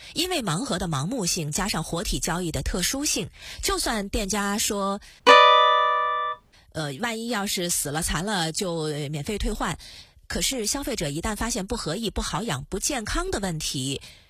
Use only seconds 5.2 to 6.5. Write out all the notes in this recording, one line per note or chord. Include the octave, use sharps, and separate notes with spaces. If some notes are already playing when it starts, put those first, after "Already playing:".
B4 D5 D#5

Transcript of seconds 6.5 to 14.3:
呃，万一要是死了残了，就免费退换。可是消费者一旦发现不合意、不好养、不健康的问题，